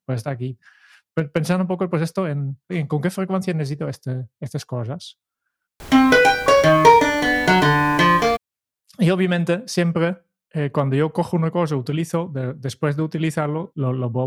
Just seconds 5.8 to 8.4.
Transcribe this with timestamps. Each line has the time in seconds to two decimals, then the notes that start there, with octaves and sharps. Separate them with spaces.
5.92 C4
6.12 B4
6.25 G5
6.48 C#5
6.64 D#3
6.85 A#4
7.01 D4
7.22 B3
7.47 F#3
7.62 D3
7.99 F3
8.22 A#3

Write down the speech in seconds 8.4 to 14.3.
Y obviamente siempre eh, cuando yo cojo una cosa, utilizo, después de utilizarlo, lo, lo